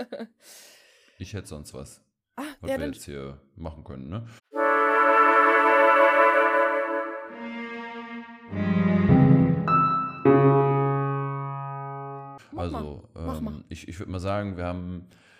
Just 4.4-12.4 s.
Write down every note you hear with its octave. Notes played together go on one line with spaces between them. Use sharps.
D4 E4 A4 C#5
A#3
G2 F3 G#3
C#3 E3 C4
E6
C#3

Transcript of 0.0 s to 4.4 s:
Ich hätte sonst was. Ah, was ja, wir jetzt hier machen können, ne?